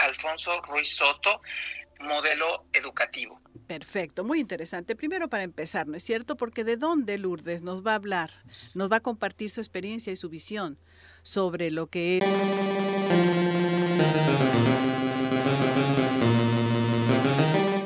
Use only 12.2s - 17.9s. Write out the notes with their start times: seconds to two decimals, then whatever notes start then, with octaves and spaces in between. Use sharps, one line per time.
12.21 G3
13.10 F3
13.99 D#3
14.14 D#3
14.28 C#3
14.40 C3
14.53 A#2
14.66 C3
15.31 C3
15.46 C#3
15.62 C3
15.76 C#3
15.98 C3
16.21 A#2
17.09 C3
17.24 C#3
17.38 D#3
17.54 G3